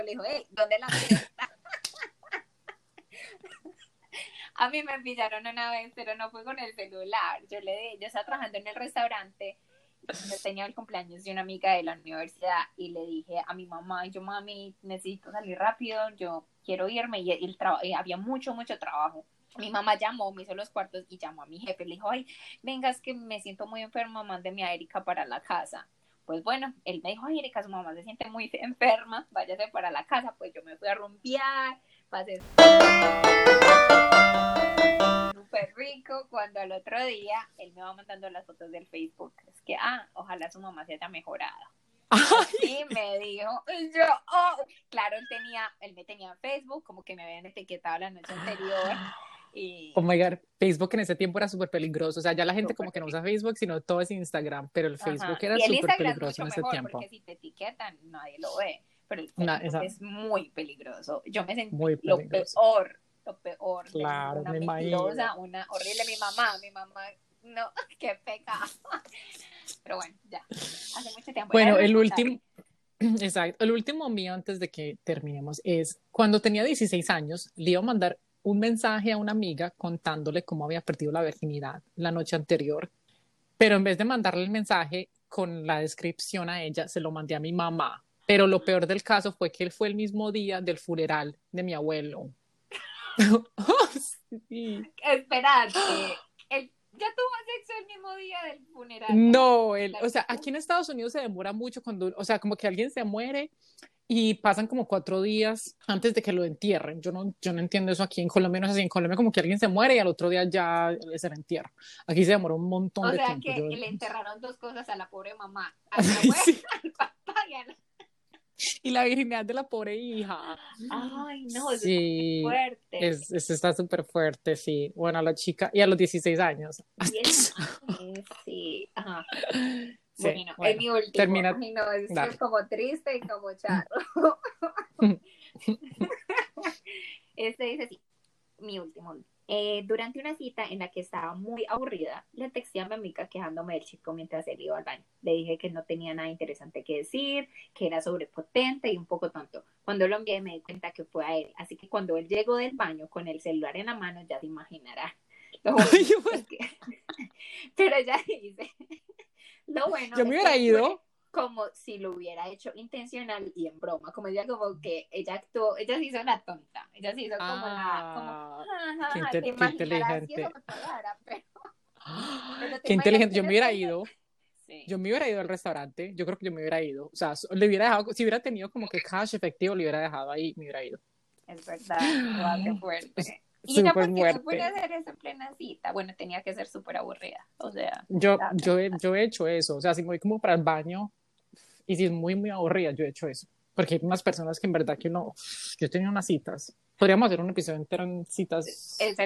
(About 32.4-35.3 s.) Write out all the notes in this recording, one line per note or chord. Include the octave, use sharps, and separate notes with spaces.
G3 E4
G3 F4
E3
E3 A4
B3 B4
C5
B3 D5
D4 F5
G3 F5
G3
E4
E4
G3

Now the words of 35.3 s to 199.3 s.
súper rico. Cuando al otro día él me va mandando las fotos del Facebook, es que, ah, ojalá su mamá se haya mejorado. Y me dijo, yo, oh, claro, él tenía, él me tenía en Facebook, como que me habían etiquetado la noche anterior. Y Oh my God, Facebook en ese tiempo era súper peligroso, o sea, ya la gente como que no usa Facebook, sino todo es Instagram, pero el Ajá. Facebook era Y el súper Instagram es peligroso en ese mejor, tiempo. Porque si te etiquetan, nadie lo ve. Pero el Facebook es muy peligroso. Yo me sentí Muy lo peligroso. peor, lo peor. Claro, una me mentirosa, una horrible. Mi mamá, mi mamá, no, qué pecado. Pero bueno, ya. Hace mucho tiempo. Bueno, Era el último, exacto, el último mío antes de que terminemos es cuando tenía 16 años, le iba a mandar un mensaje a una amiga contándole cómo había perdido la virginidad la noche anterior, pero en vez de mandarle el mensaje con la descripción a ella, se lo mandé a mi mamá. Pero lo peor del caso fue que él fue el mismo día del funeral de mi abuelo. Sí. Esperarte. Él ya tuvo sexo el mismo día del funeral. No, él, o sea, aquí en Estados Unidos se demora mucho cuando, o sea, como que alguien se muere y pasan como cuatro días antes de que lo entierren. Yo no, yo no entiendo eso aquí en Colombia, no es así. En Colombia como que alguien se muere y al otro día ya es el entierro. Aquí se demora un montón O de sea tiempo. que Yo- le enterraron dos cosas a la pobre mamá. A la abuela, Sí, al papá y a la... y la virginidad de la pobre hija. Ay, no, eso Sí, es fuerte. es, es- está súper fuerte, sí. Bueno, a la chica, y a los 16 años. Diez años, Sí, ajá. Sí, bueno, bueno, es mi último. termina- Ay, no, es, como triste y como charro. este dice así, mi último. Eh, durante una cita en la que estaba muy aburrida, le texté a mi amiga quejándome del chico mientras él iba al baño. Le dije que no tenía nada interesante que decir, que era sobrepotente y un poco tonto. Cuando lo envié me di cuenta que fue a él. Así que cuando él llegó del baño con el celular en la mano, ya se imaginará. Lo bueno Ay, es que- Pero ella dice, lo bueno Yo me hubiera ido. como si lo hubiera hecho intencional y en broma, como ella como que ella actuó, ella se hizo la tonta, ella se hizo como la, como, Ah, "Ajá, qué ajá", inte- te qué imaginarás si inteligente. pero, pero Qué inteligente. Yo me hubiera ido. Sí. Yo me hubiera ido al restaurante, yo creo que yo me hubiera ido, o sea, le hubiera dejado, si hubiera tenido como que cash efectivo, le hubiera dejado ahí, me hubiera ido. Es verdad, wow, qué fuerte. Y súper porque no fuerte. puede hacer eso en plena cita, bueno, tenía que ser súper aburrida, o sea, Yo, yo, he, yo he hecho eso, o sea, si me voy como para el baño y si es muy, muy aburrida, yo he hecho eso. porque hay unas personas que en verdad que no, yo tenía unas citas. Podríamos hacer un episodio entero en citas. Eso